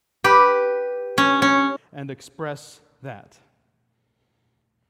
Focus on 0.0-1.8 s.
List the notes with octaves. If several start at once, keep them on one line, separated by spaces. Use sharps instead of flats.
G4 B4
C#4
C#4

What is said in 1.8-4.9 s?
and express that.